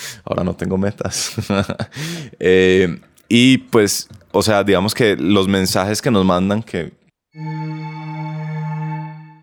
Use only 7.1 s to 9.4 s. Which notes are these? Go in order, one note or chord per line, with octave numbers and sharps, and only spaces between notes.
D#3 A5 C#7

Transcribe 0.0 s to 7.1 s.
ahora no tengo metas. Eh, y pues, o sea, digamos que los mensajes que nos mandan, que,